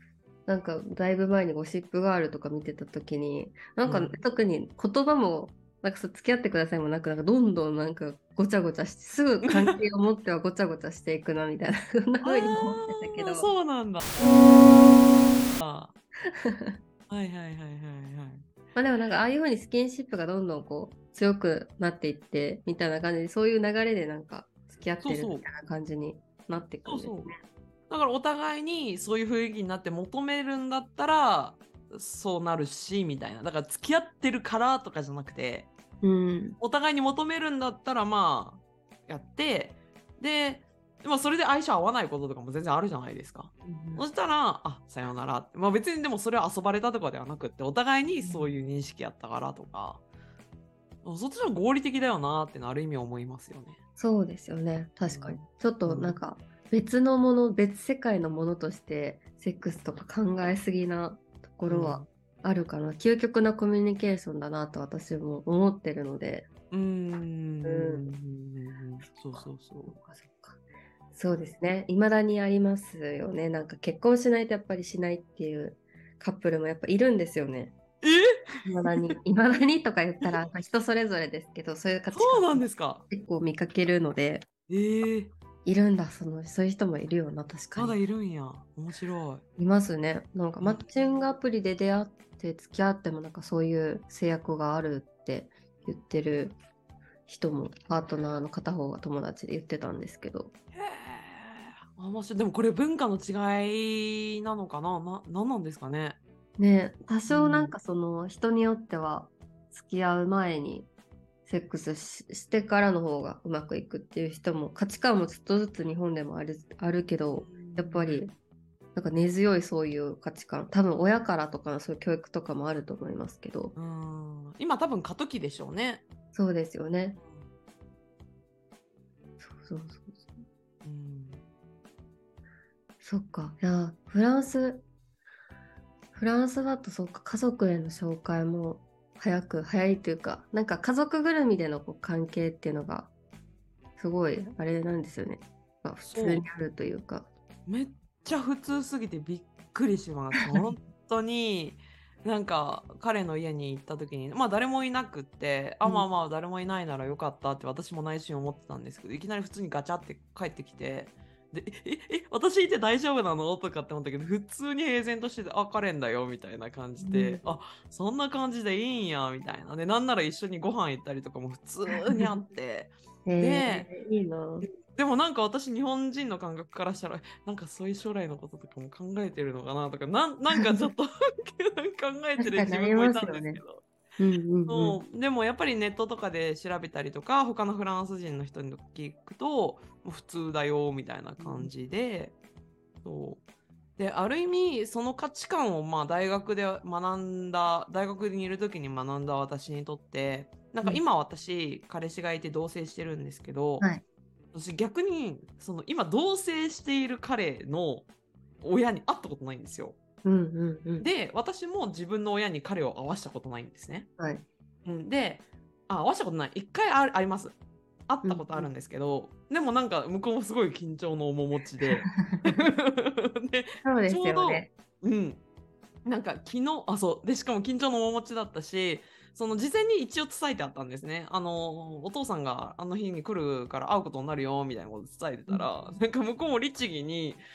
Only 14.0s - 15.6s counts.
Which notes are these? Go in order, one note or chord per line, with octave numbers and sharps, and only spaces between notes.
B3 C#4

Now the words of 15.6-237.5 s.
はいはいはいはいはい。まあでもなんかああいう風にスキンシップがどんどんこう強くなっていって、みたいな感じで、そういう流れでなんか付き合ってるみたいな感じになっていくんですね。そうそうだからお互いにそういう雰囲気になって求めるんだったらそうなるしみたいなだから付き合ってるからとかじゃなくてうん。お互いに求めるんだったらまあやってででもそれで相性合わないこととかも全然あるじゃないですか。そしたら、あ、さようならって。まあ別にでもそれは遊ばれたとかではなくって、お互いにそういう認識やったからとか、そっちの合理的だよなってのある意味思いますよね。そうですよね。確かにうん。ちょっとなんか別のもの、別世界のものとしてセックスとか考えすぎなところはあるかな。究極なコミュニケーションだなと私も思ってるので。うーん。うそうそうそう。そっかそっかそうですね。未だにありますよね。なんか結婚しないとやっぱりしないっていうカップルもやっぱいるんですよね。え？未だに。未だにとか言ったら人それぞれですけど、そういう価値そうなん観ですか？結構見かけるので、えー、いるんだ、その、そういう人もいるよな、確かに。まだいるんや。面白い。いますね。なんかマッチングアプリで出会って付き合ってもなんかそういう制約があるって言ってる人もパートナーの片方が友達で言ってたんですけど。へえ。面白い。でもこれ文化の違いなのかな？な、なんなんですかね？ね多少なんかその人によっては付き合う前にセックスししてからの方がうまくいくっていう人も価値観もちょっとずつ日本でもあるあるけどやっぱりなんか根強いそういう価値観多分親からとかのそういう教育とかもあると思いますけどうん。今多分過渡期でしょうね。そうですよねそうそうそう。そっかいやフランスフランスだとそっか家族への紹介も早く早いというかなんか家族ぐるみでのこう関係っていうのがすごいあれなんですよね、まあ、普通にあるというかめっちゃ普通すぎてびっくりします。本当に。なんか彼の家に行った時にまあ誰もいなくって、あうんまあまあ誰もいないならよかったって私も内心思ってたんですけどいきなり普通にガチャって帰ってきてでえええ私いて大丈夫なの？とかって思ったけど普通に平然としててあカレンだよみたいな感じで、うんあそんな感じでいいんやみたいなでなんなら一緒にご飯行ったりとかも普通にあって。えーいいなでもなんか私日本人の感覚からしたらえなんかそういう将来のこととかも考えてるのかなとかなんなんかちょっと 考えてる自分もいたんですけど。うんうんうん。でもやっぱりネットとかで調べたりとか他のフランス人の人に聞くともう普通だよみたいな感じで、そうである意味その価値観をまあ大学で学んだ大学にいる時に学んだ私にとってなんか今私、彼氏がいて同棲してるんですけど、はい私逆にその今同棲している彼の親に会ったことないんですよ。うんうんうん。で私も自分の親に彼を会わしたことないんですね。はい。うん、で、あ、会わしたことない。一回ああります。会ったことあるんですけど、でもなんか向こうもすごい緊張の面持ちで。で、そうですちょうどよね。うん。なんか昨日、あ、そう。で、しかも緊張の面持ちだったし、その事前に一応伝えてあったんですね。あの、お父さんがあの日に来るから会うことになるよ、みたいなこと伝えてたら、なんか向こうも律儀に、